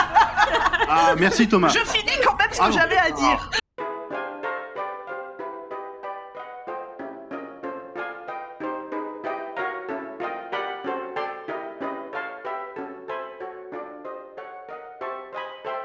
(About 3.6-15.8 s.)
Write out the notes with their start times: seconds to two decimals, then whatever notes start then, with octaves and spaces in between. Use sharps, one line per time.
3.78 E4 G#4 B4
4.10 D4 G4 C5 F5 G#5
4.43 A4 C5 F5 A#5 C#6
4.75 G4 B4 D5 G5
5.07 G4 C5 F5
5.39 E4 G4 B4
5.71 G4 B4 D#5
6.03 B4 D5 G5 B5
6.35 B4 D#5 F#5
6.67 F4 A4 C5 D#5 G5
6.99 C#4 E4 G4
7.31 C#4 F4 A#4 D#5
7.63 C#4 F4 A4 C5
7.96 F4 A4 D5 F5 G#5
8.28 B4 D#5 G5
8.60 D#4 G4 C5
8.92 D#4 G#4 B4
9.24 E4 G4 B4 D#5 G5
9.57 F#4 A#4 C#5 F5 A#5
9.89 C#4 E4 A4
10.20 F4 A#4 D#5 G5
10.52 G4 A#4 D5 F#5 B5
10.84 C#4 F#4 A4 C5
11.16 A4 D5 G5 C6
11.48 E4 G4 A#4 D#5
11.81 C#4 E4 G4 B4 D#5
12.13 A4 C#5 F5 A5 C6
12.45 G4 B4 E5 G5
12.76 C#4 F#4 A4
13.08 A4 C5 E5 G#5 B5
13.40 F#4 A4 C#5
13.72 D4 F4 A4 D5
14.05 G4 C5 D#5
14.37 A4 C#5 F#5
14.69 A#4 D#5 F#5
15.01 G4 C5 E5 A5 C#6
15.33 C5 D#5 G#5 B5
15.65 A4 C5 E5 G5 C6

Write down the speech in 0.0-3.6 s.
Ah merci Thomas. Je finis quand même ce que Ah j'avais à dire.